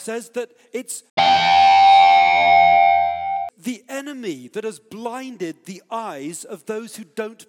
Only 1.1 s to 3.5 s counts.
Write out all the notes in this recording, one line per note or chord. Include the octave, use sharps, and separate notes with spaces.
F5 G5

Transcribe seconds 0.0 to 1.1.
says that it's